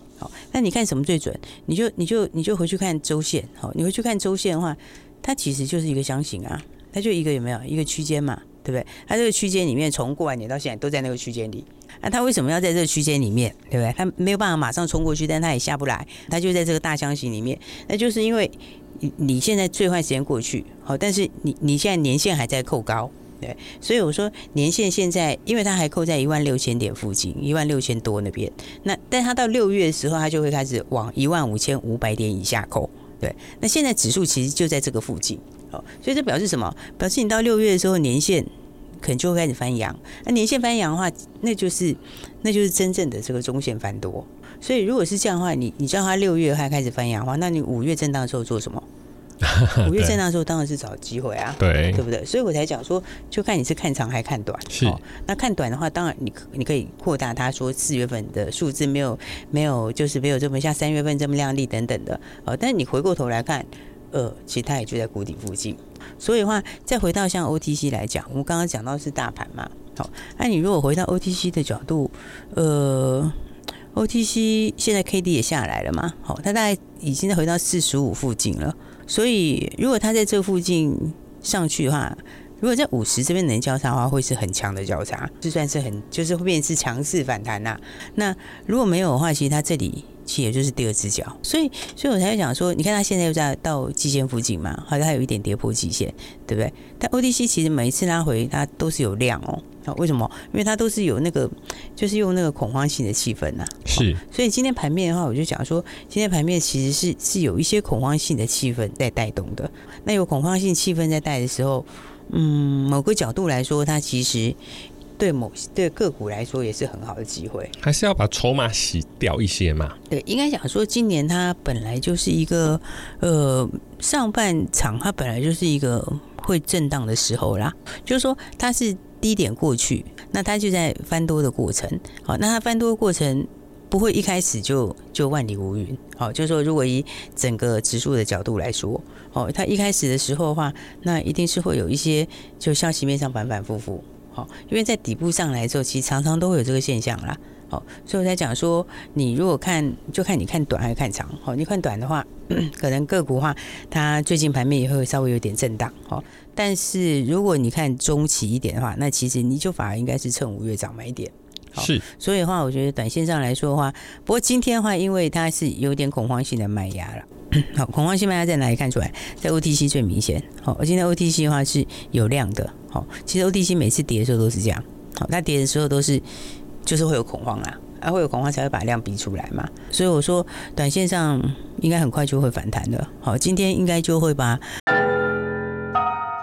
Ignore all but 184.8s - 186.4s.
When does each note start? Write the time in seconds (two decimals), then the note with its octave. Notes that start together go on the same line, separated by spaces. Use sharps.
184.87 F1 G#4 B4 G5 F6 A6
185.95 F5 F#5 A#5 D#6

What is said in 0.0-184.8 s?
好，那你看什么最准？你就你就你就回去看周线。好，你回去看周线的话，它其实就是一个箱型啊，它就一个有没有一个区间嘛，对不对？它这个区间里面从过完年到现在都在那个区间里。那它为什么要在这个区间里面，对不对？它没有办法马上冲过去，但它也下不来，它就在这个大箱型里面。那就是因为你你现在最坏时间过去，好，但是你你现在年线还在扣高。对，所以我说年限现在，因为它还扣在一万六千点附近，一万六千多那边。那但它到六月的时候，它就会开始往一万五千五百点以下扣。对，那现在指数其实就在这个附近。哦，所以这表示什么？表示你到六月的时候，年限可能就会开始翻阳。那年限翻阳的话，那就是那就是真正的这个中线翻多。所以如果是这样的话，你你知道它六月还开始翻阳的话，那你五月震荡的时候做什么？五月震荡的时候当然是找机会啊，对，对不对？所以我才讲说，就看你是看长还看短。是，哦，那看短的话，当然你你可以扩大它，说四月份的数字没有没有，就是没有这么像三月份这么亮丽等等的。哦，但是你回过头来看，呃，其实它也就在谷底附近。所以的话，再回到像 OTC 来讲，我们刚刚讲到是大盘嘛，好，那你如果回到 OTC 的角度，呃，OTC 现在 KD 也下来了嘛，好，它大概已经回到四十五附近了。所以，如果它在这附近上去的话，如果在五十这边能交叉的话，会是很强的交叉，就算是很就是会变成是强势反弹呐、那如果没有的话，其实它这里其实也就是第二只脚。所以，所以我才会讲说，你看它现在又在到极限附近嘛，好像还有一点跌破极限，对不对？但 O D C 其实每一次拉回，它都是有量哦。好，为什么？因为它都是有那个，就是用那个恐慌性的气氛呐、啊。是，所以今天盘面的话，我就讲说，今天盘面其实是是有一些恐慌性的气氛在带动的。那有恐慌性气氛在带的时候，嗯，某个角度来说，它其实对某对个股来说也是很好的机会。还是要把筹码洗掉一些嘛？对，应该讲说，今年它本来就是一个呃上半场，它本来就是一个会震荡的时候啦，就是说它是。低点过去，那它就在翻多的过程。好，那它翻多的过程不会一开始就就万里无云。好，就是说，如果以整个指数的角度来说，哦，它一开始的时候的话，那一定是会有一些就消息面上反反复复。好，因为在底部上来之后，其实常常都会有这个现象啦。好，所以我在讲说，你如果看，就看你看短还是看长。好，你看短的话，可能个股话，它最近盘面也会稍微有点震荡。好。但是如果你看中期一点的话，那其实你就反而应该是趁五月涨买点。是，所以的话，我觉得短线上来说的话，不过今天的话，因为它是有点恐慌性的卖压了。好，恐慌性卖压在哪里看出来？在 OTC 最明显。好，而今天 OTC 的话是有量的。好，其实 OTC 每次跌的时候都是这样。好，它跌的时候都是就是会有恐慌啦。啊，会有恐慌才会把量逼出来嘛，所以我说短线上应该很快就会反弹的。好，今天应该就会把